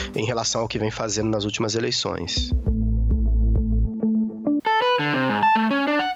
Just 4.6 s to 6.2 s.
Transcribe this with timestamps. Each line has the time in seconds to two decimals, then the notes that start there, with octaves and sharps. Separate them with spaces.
4.66 A4
4.82 B4
4.99 D3
5.14 C3
5.29 G#2
5.43 A5
5.55 A3
5.71 C#4
5.87 D4
5.99 F#5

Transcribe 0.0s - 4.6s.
em relação ao que vem fazendo nas últimas eleições.